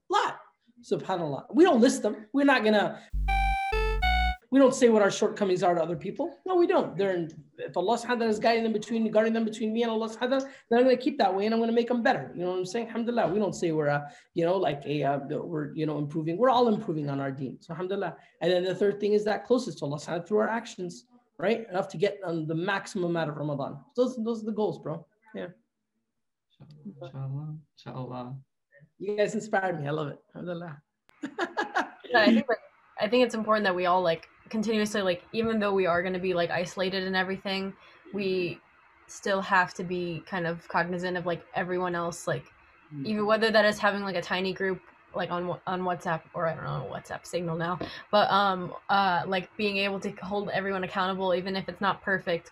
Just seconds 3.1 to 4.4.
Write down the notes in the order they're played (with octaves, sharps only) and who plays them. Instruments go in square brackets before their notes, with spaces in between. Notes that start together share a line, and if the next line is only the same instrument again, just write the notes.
[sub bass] G1
[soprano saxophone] G5
[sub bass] F#1 [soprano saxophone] A4
[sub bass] A#1 [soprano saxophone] F#5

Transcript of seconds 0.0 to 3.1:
A lot. Subhanallah. We don't list them. We're not gonna.